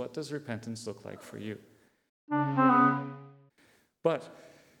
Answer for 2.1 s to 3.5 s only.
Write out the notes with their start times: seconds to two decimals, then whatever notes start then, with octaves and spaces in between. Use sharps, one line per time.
2.30 C#3 D4
2.56 C4
2.70 B3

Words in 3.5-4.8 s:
But